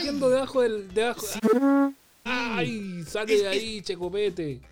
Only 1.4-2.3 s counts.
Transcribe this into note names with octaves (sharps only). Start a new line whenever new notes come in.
A3
A4
B3
C#4